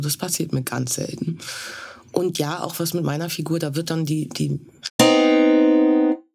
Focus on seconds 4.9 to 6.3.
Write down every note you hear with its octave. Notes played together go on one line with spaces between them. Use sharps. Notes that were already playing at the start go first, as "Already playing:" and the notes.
B3 C4 D#4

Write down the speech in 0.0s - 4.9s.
Das passiert mir ganz selten. Und ja, auch was mit meiner Figur, da wird dann die, die